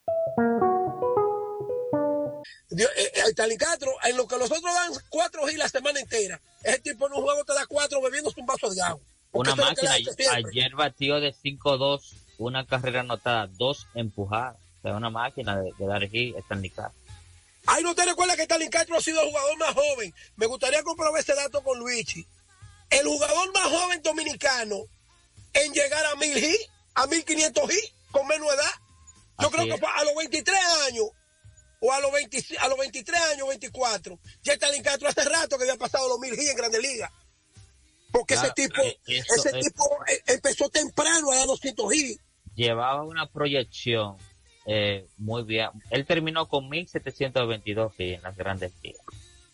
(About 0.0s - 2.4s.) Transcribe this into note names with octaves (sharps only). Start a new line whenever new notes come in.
E5
A#3
F#4
B4
G#4
B4
D4